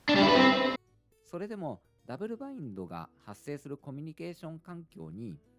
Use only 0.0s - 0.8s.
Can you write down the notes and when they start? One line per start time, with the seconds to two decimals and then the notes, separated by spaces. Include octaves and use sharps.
0.09 D4
0.16 G3
0.22 E4
0.29 B4
0.35 C4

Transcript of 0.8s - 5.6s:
それでもダブルバインドが発生するコミュニケーション環境に